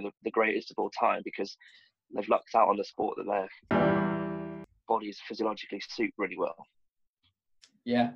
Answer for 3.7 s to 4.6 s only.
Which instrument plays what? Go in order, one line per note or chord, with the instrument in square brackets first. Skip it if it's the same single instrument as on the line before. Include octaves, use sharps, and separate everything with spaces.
[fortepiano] E2 E3 G3